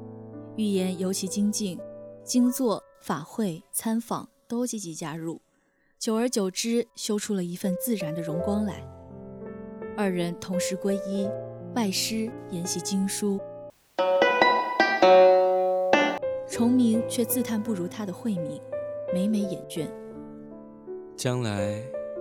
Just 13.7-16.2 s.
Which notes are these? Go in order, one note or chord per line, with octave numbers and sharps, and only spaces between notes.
F#3
B4
B5
G4
F#3
D4